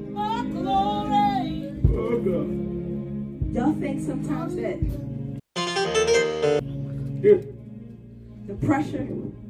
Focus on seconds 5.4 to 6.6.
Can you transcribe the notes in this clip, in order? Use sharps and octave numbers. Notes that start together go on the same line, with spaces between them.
F3 F4
F4
G4
D#2
A4
A#4
D#2 C5
D3